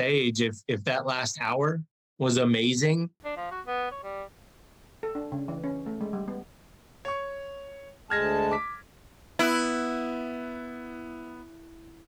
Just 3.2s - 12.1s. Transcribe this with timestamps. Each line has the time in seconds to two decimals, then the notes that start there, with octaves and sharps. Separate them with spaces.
3.25 D4
3.37 F3
3.51 F#4
3.67 B3
3.92 C#5
4.04 G3
5.03 A4
5.15 D4
5.32 C#3
5.48 E3
5.64 C#4
5.86 A3
6.01 G#3
6.13 G3
6.28 B3
7.05 C#5 C#6
8.10 D2 G#3 A5 F6 G#6 A#6
8.51 D6 B6
9.39 B3 E4 F#6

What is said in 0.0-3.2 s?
age, if if that last hour was amazing,